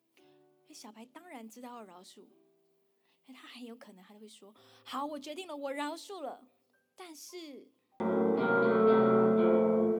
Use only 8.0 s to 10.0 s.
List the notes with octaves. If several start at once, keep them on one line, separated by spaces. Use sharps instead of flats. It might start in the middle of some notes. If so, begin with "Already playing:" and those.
Already playing: A2 F#3 A#3 C#4
C3 D#3 F#3 A#3
A3
C3 D#3 F#3 A3
A#2 F3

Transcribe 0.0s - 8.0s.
小白当然知道要饶恕，他很有可能他就会说：“好，我决定了，我饶恕了。”但是